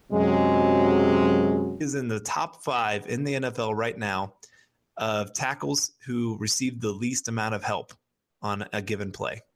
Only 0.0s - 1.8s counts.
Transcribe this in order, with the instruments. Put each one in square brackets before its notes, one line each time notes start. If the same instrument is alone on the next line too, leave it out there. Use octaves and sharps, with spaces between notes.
[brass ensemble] F#2 C3 F#3 G#3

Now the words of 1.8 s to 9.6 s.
is in the top five in the NFL right now of tackles who received the least amount of help on a given play.